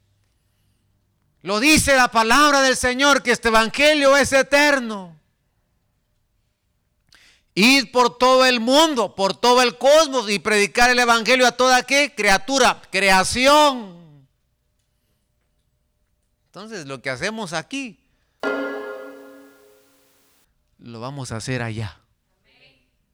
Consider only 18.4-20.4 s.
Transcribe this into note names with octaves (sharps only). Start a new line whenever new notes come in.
C#4 G#4 C5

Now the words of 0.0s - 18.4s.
Lo dice la palabra del Señor que este evangelio es eterno. Ir por todo el mundo, por todo el cosmos y predicar el evangelio a toda qué criatura, creación. Entonces, lo que hacemos aquí